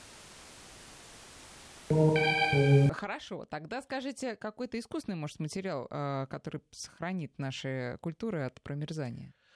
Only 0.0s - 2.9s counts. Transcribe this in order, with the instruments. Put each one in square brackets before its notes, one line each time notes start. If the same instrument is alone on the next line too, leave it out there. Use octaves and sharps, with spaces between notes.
[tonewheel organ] D#3
G5
C#3